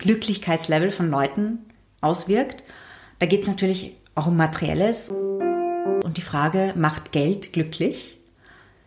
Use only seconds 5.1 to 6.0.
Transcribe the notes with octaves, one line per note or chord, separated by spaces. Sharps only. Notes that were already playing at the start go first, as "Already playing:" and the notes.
Already playing: G3
F4
G3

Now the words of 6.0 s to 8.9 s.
und die Frage, macht Geld glücklich?